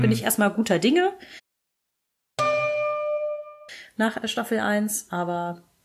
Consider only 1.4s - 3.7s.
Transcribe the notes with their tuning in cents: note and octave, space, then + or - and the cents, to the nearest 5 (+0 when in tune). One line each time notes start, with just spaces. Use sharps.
D5 +30